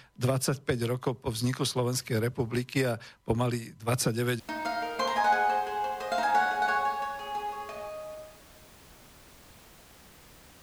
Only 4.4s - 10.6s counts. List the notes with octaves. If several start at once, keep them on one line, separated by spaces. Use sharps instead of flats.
D#4
D#5 F5
A#4
C5 C6
A#5
D#5 G#5
F#5
G#4
C5
G#4
C5
C5 D#5
F5
D#4 A#5
G#5
C#5 F#5
G#4
F#5
C#5 G#5
C#5
C#5
G#4
G#4
C#5
D#5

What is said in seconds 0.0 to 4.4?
25 rokov po vzniku Slovenskej republiky a pomaly 29